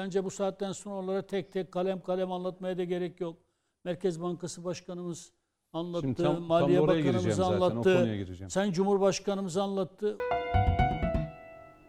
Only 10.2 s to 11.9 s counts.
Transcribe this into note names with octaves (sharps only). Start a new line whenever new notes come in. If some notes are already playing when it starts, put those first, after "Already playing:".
Already playing: B4
F5
G2 F#5
F2
B2 F#5
D#3
F3 E5
D#3